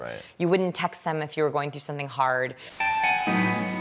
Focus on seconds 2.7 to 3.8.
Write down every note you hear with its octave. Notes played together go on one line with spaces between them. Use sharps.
G5 A5
F#5 G#5
A2 F#3 B3 D#4